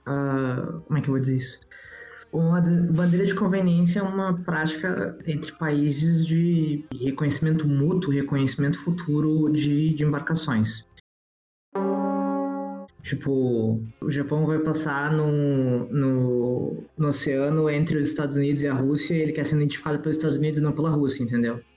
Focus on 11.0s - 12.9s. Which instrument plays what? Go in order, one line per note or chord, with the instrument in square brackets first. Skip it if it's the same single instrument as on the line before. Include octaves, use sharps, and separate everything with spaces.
[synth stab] G3 [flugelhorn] C#4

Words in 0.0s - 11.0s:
ah, como é que eu vou dizer isso? Uma de- bandeira de conveniência é uma prática entre países de reconhecimento mútuo, reconhecimento futuro de, de embarcações.